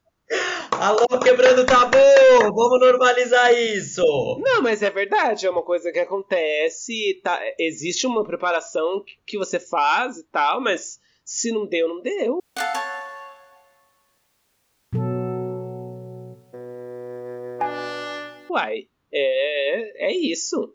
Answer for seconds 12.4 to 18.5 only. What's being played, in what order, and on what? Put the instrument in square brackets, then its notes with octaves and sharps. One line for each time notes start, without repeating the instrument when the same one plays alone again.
[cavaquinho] A4 F5 F#5
C#5 A5
[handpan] B2 F#3 A4
[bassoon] B2
[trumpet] D4 [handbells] G#5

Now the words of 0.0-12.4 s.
Alô, quebrando tabu! Vamos normalizar isso! Não, mas é verdade, é uma coisa que acontece. Tá, existe uma preparação que você faz e tal, mas se não deu, não deu,